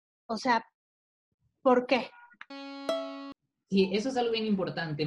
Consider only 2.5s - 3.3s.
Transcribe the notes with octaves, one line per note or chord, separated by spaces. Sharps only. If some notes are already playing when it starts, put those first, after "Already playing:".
Already playing: C#4
E5